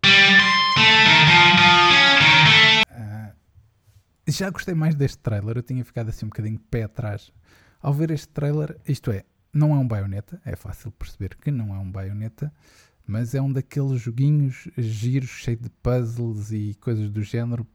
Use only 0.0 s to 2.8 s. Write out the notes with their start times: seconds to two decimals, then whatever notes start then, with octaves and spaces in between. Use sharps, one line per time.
0.04 G3
0.40 C6
0.78 A3
1.06 D#3
1.27 F3
1.58 F3
1.91 C#4
2.21 D#3
2.46 A3